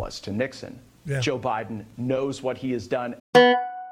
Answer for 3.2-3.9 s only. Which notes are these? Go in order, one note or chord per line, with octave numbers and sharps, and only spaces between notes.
B3